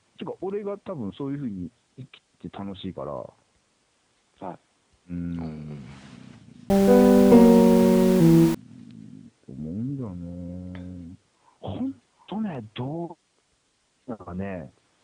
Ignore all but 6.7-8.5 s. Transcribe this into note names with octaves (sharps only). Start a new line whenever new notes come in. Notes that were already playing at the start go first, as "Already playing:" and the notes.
Already playing: G3
B3
F#3 A#3
E3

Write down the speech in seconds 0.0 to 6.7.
てか、俺が多分そういうふうに生きて楽しいから。はい。うん。うん